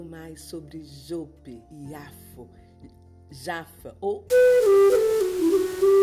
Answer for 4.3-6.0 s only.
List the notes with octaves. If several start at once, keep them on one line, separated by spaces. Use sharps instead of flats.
B4
A4
G4
B4
A4
F#4
E4
G4
F#4
G4